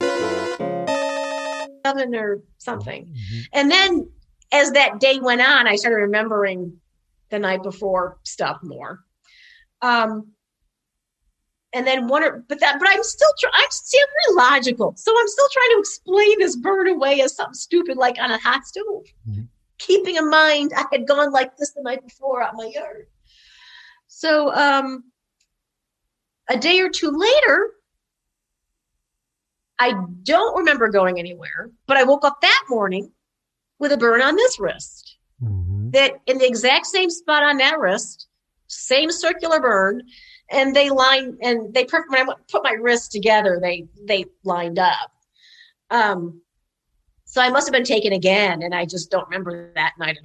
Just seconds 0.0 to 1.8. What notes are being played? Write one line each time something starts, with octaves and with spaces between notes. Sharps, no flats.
C#4 F4 B4
F#2 E4 A4
C#3 F3 G#3
C#4 D#5 A5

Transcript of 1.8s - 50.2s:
oven or something. Mm-hmm. And then as that day went on, I started remembering the night before stuff more. Um, and then one but that but i'm still trying i'm still very logical so i'm still trying to explain this burn away as something stupid like on a hot stove mm-hmm. keeping in mind i had gone like this the night before out my yard so um a day or two later i don't remember going anywhere but i woke up that morning with a burn on this wrist mm-hmm. that in the exact same spot on that wrist same circular burn and they line and they when I put my wrists together, they they lined up. Um, so I must have been taken again, and I just don't remember that night at